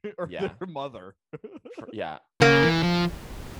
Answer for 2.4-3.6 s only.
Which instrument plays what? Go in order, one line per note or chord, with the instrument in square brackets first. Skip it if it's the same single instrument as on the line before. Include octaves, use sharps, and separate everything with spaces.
[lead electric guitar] C#3 [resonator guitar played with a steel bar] A#3
[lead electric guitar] E3
F3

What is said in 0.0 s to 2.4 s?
or Yeah. their mother. Yeah.